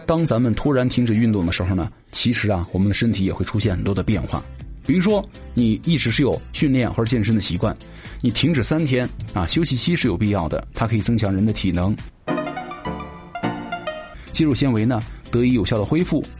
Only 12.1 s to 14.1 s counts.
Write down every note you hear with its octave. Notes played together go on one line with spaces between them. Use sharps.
D3 F3 B3 D4 F4 D#5
D#5
F5
F#5
D6
D2 D3 F3 B5
D6
F5
A#2 F3 A#3 D4 F#5
F5
D#5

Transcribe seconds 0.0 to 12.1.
当咱们突然停止运动的时候呢，其实啊，我们的身体也会出现很多的变化。比如说，你一直是有训练或者健身的习惯，你停止三天啊，休息期是有必要的，它可以增强人的体能，